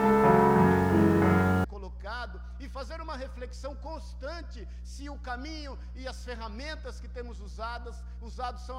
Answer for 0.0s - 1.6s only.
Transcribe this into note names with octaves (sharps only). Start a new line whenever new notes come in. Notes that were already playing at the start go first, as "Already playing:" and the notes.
Already playing: C#2 A4
C#3 F#3
F#2
E3 G#3
F#2